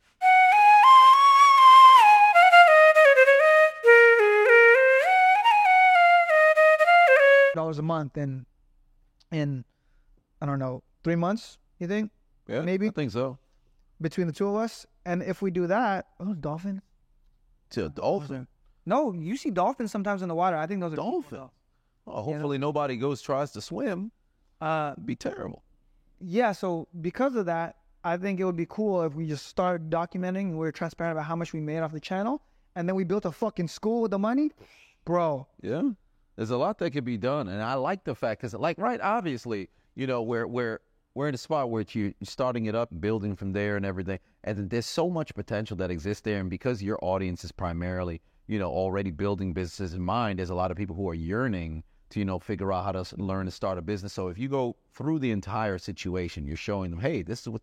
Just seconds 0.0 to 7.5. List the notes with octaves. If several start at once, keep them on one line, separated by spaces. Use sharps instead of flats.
F#5
G#5
C6
C#6
C6
G#5
F5
F#5
F5
F5
D#5
D#5
C#5
C5
C#5
D#5
A#4
A#4
G#4
C5
A#4
C5
F#5
G#5
A#5
G#5
F#5
F5
F5
D#5
D#5
D#5
F5
C5
D#5
C#5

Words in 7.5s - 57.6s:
dollars a month in in I don't know three months. You think? Yeah, Maybe. I think so. between the two of us. And if we do that, oh, dolphins. To a dolphin. No, you see dolphins sometimes in the water. I think those are dolphins. Oh, hopefully nobody goes tries to swim. Uh, It'd be terrible. yeah. So because of that, I think it would be cool if we just start documenting. and We're transparent about how much we made off the channel, and then we built a fucking school with the money, bro. Yeah, there's a lot that could be done, and I like the fact because, like, right, obviously, you know, we're we're we're in a spot where you're starting it up, building from there, and everything, and there's so much potential that exists there, and because your audience is primarily, you know, already building businesses in mind, there's a lot of people who are yearning to, you know, figure out how to learn to start a business. So if you go through the entire situation, you're showing them, hey, this is what